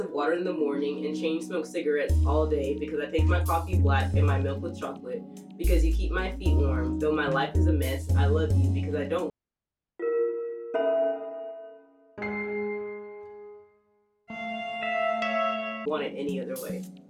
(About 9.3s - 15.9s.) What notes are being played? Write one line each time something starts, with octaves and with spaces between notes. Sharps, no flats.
F4 A#4
C#4 A4 E5 B5
G#3 C7
A3 F5
E5
C#5 E5